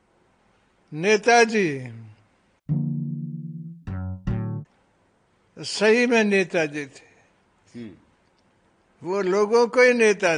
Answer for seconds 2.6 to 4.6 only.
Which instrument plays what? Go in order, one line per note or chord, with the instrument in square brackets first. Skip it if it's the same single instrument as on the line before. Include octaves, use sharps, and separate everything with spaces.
[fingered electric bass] D3 F3 A#3 [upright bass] E3
[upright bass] F#2
[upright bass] A2 D3 [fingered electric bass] F#3